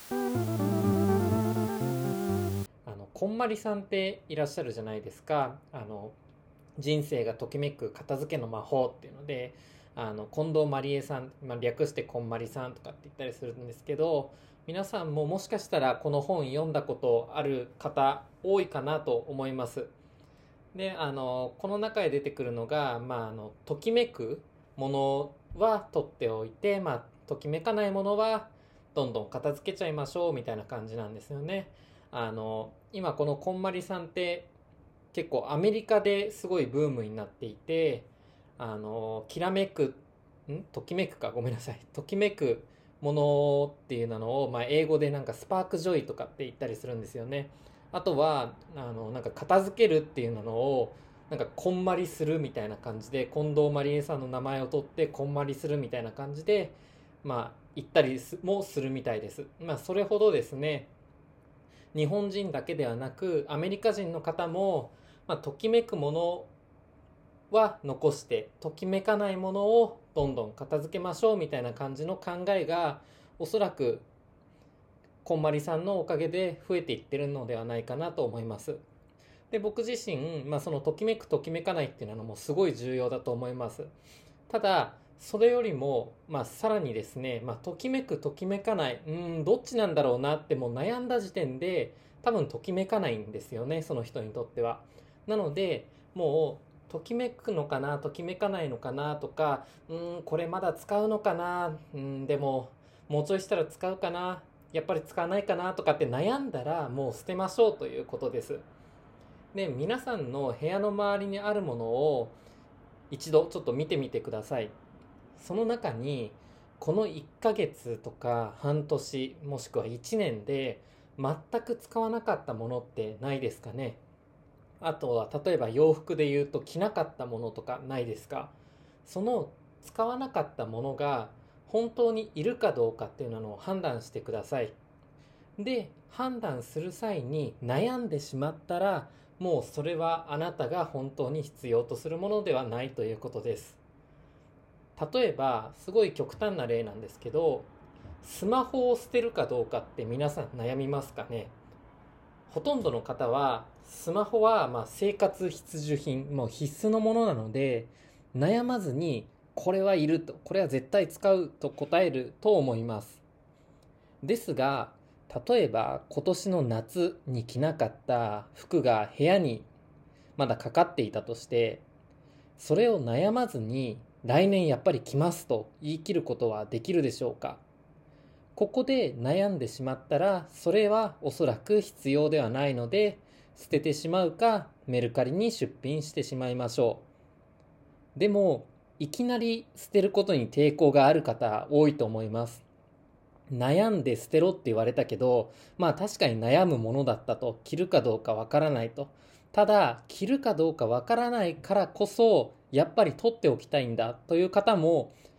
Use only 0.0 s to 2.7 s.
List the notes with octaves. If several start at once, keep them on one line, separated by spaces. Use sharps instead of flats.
B3 G4
A2 F4
E4
G3 D4
E4
G2 D4
E4
A3 G4
F4
A2 E4
F4
A3 F4
G4
C3 F4
G3
G2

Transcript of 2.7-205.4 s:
あのこんまりさんっていらっしゃるじゃないですか。あの人生がときめく片付けの魔法っていうのであの近藤まりえさん、まあ、略してこんまりさんとかって言ったりするんですけど皆さんももしかしたらこの本読んだことある方多いかなと思います。であのこの中で出てくるのが、まあ、あのときめくものは取っておいて、まあ、ときめかないものはどんどん片付けちゃいましょうみたいな感じなんですよね。あの今このこんまりさんって結構アメリカですごいブームになっていてあのきらめくん？ときめくか？ごめんなさい。ときめくものっていうのを、まあ、英語でなんかスパークジョイとかって言ったりするんですよね。あとはあのなんか片付けるっていうのをなんかこんまりするみたいな感じで近藤まりえさんの名前を取ってこんまりするみたいな感じでまあ言ったりもするみたいです。まあそれほどですね日本人だけではなくアメリカ人の方も、まあ、ときめくものは残してときめかないものをどんどん片付けましょうみたいな感じの考えがおそらくこんまりさんのおかげで増えていってるのではないかなと思います。で、僕自身、まあそのときめくときめかないっていうのはもうすごい重要だと思います。ただ、それよりも、まあさらにですね、まあときめくときめかない、うん、どっちなんだろうなってもう悩んだ時点で多分ときめかないんですよね、その人にとっては。なので、もうときめくのかな、ときめかないのかなとか、うん、これまだ使うのかな、うん、でももうちょいしたら使うかな、やっぱり使わないかなとかって悩んだらもう捨てましょうということです。で、皆さんの部屋の周りにあるものを一度ちょっと見てみてください。その中に この1ヶ月とか半年もしくは1年で 全く使わなかったものってないですかねあとは例えば洋服で言うと着なかったものとかないですか？その使わなかったものが本当にいるかどうかっていうのを判断してください。で、判断する際に悩んでしまったら、もうそれはあなたが本当に必要とするものではないということです。例えば、すごい極端な例なんですけど、スマホを捨てるかどうかって皆さん悩みますかね？ほとんどの方は、スマホはま生活必需品、もう必須のものなので、悩まずにこれはいると、これは絶対使うと答えると思います。ですが、例えば今年の夏に着なかった服が部屋にまだかかっていたとして、それを悩まずに来年やっぱり着ますと言い切ることはできるでしょうか？ここで悩んでしまったら、それはおそらく必要ではないので、捨ててしまうかメルカリに出品してしまいましょう。でも、いきなり捨てることに抵抗がある方多いと思います。悩んで捨てろって言われたけど、まあ確かに悩むものだったと、着るかどうかわからないと。ただ、着るかどうかわからないからこそ、やっぱり取っておきたいんだという方も